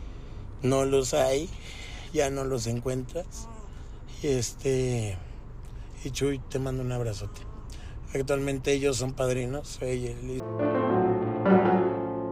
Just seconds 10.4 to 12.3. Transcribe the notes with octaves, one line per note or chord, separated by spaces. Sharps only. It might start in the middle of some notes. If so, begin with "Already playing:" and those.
Already playing: A2 F3 A3
A2 F3 A3 D4
C4
A#1 A2 F3 F#3
A#1 A2 F3
G3
F3 F#3 A3 C#4
F#3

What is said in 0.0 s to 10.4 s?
no los hay, ya no los encuentras. Y este y Chuy, te mando un abrazote. Actualmente ellos son padrinos, ella y